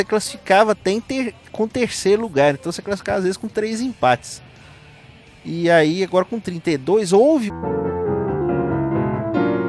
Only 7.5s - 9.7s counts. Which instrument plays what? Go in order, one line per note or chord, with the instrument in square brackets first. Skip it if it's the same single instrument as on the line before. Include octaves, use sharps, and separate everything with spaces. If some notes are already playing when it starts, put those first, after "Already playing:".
Already playing: [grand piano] E2
[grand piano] C#3 F#3 A#3 [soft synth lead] A4
[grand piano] F2 [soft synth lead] A4
[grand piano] C3 E3 G3 [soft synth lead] G#4
[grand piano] D2 [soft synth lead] G4
[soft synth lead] F4
[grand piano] C#3 F#3 A#3
[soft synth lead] F4
[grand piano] C#2 [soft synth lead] E4
[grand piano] B2 G#3 [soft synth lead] E4
[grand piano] A2 [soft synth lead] E4
[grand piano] F#3 A#3 C#4 F4 [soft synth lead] D4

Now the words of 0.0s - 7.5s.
você classificava até ter, com terceiro lugar, então você classificava às vezes com três empates. E aí agora com 32 houve